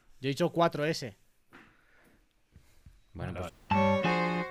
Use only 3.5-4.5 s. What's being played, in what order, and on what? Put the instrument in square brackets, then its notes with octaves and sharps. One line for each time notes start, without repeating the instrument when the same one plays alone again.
[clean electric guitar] G2 A5 [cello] G3 C#5
[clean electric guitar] F3 D4 G#4 [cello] F#4 C5